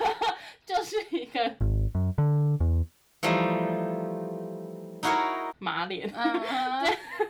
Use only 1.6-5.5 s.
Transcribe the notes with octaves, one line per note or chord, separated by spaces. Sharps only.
G#1
F#2
D3
E2
E3 F3 G3 A3 D#4
D#4 E4 F#4 G#4 A#4 C#5